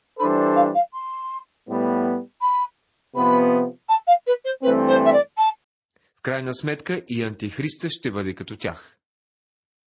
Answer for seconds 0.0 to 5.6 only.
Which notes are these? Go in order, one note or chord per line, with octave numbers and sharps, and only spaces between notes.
E3 G3 D4 A4 C5 B5
F5
F5
C6
A2 G3 B3
B5
C3 F3 B3 B5
A5
F5
B4
C5
G2 E3 A3 C4 B4
C5
E5
D5
A5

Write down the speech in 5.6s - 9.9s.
В крайна сметка и антихриста ще бъде като тях.